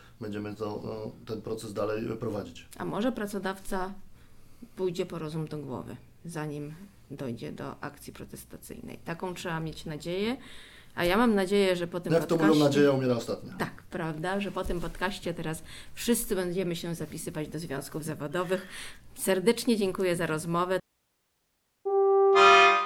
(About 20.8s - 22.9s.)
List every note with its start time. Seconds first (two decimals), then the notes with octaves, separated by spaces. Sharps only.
21.87 G4
22.35 G3 F4 D#6